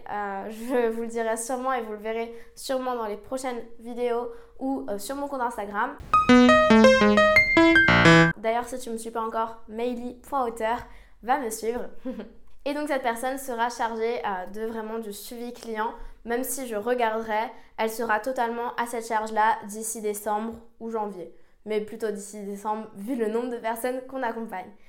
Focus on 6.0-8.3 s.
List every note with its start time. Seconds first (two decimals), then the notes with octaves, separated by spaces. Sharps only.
6.14 D#6
6.29 B3
6.49 D#5
6.70 A3
6.84 C5
7.01 G#3
7.17 D#5
7.36 C7
7.57 E4
7.75 G6
7.88 A#1
8.05 E3